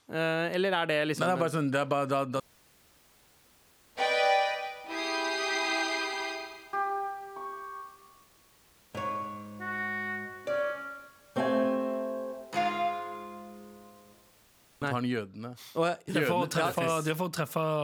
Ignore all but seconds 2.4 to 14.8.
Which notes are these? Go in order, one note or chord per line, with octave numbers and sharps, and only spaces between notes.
B4 D5 D#5 G5
E4 G4 G#4 D#6 G6 C7
G4
C#6
G#2 C#5
F#4
C#4 D5
A3 C4 G4 E5 F5 G#5
G#2 G#3 F4 F5